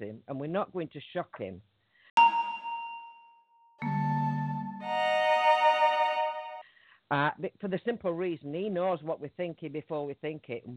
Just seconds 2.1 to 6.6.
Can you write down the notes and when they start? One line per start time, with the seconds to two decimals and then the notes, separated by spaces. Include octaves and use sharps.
2.17 A#5
3.82 D3 G3 A#3 A5
4.85 D#5 F#5 A#5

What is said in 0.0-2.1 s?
him, and we're not going to shock him.